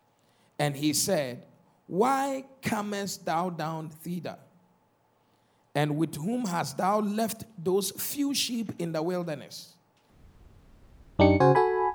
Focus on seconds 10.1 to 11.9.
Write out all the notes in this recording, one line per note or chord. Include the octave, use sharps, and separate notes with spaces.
F#2 D4 D#4 G4 C#7
C#3 F#4 C5 G#5
F#4 A4 G#5 B5